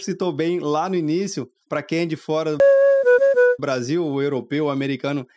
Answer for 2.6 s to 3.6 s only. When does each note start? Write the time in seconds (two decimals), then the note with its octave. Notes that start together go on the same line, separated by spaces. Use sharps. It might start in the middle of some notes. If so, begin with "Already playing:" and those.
Already playing: C#5
3.05 B4
3.20 C#5
3.35 B4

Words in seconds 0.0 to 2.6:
citou bem lá no início, para quem é de fora do